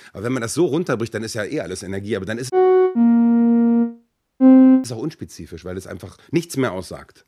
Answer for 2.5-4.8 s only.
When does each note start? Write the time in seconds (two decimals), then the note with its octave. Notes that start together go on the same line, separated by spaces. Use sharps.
2.52 F#4
2.95 A#3
4.40 C4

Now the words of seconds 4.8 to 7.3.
es auch unspezifisch, weil es einfach nichts mehr aussagt.